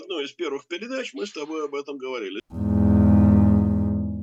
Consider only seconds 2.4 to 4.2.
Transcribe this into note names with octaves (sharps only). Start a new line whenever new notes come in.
E2 G#2